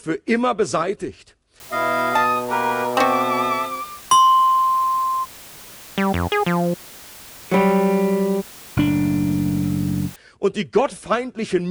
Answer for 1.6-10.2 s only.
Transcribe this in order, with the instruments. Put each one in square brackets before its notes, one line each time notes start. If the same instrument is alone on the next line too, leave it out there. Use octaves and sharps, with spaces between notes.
[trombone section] B2 [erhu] E4 [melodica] D#5 F5
[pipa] A5 [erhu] D#6
[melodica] A#3 G4 B4 [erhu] A#4
[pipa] C4 F#4 [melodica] A4 E5 [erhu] D6
[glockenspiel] C6
[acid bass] G3
F2
G#4
F3
[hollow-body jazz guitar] F#3 G3
[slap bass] F#1 A2 D4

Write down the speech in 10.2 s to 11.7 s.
und die gottfeindlichen